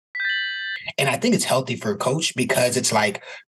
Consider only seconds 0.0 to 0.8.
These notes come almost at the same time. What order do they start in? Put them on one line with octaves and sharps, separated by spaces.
B6 G6 A6 F#7